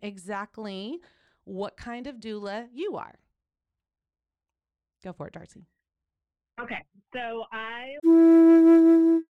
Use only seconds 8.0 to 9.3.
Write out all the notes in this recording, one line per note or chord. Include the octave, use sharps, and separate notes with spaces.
E4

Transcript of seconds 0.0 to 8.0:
exactly what kind of doula you are? Go for it, Darcy. Okay, so I